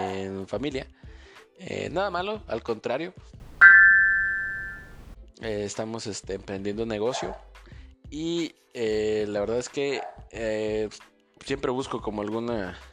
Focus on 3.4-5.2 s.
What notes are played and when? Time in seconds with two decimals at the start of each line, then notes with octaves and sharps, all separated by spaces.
3.61 F6 G6 A6 B6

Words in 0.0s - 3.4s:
familia. Nada malo, al contrario,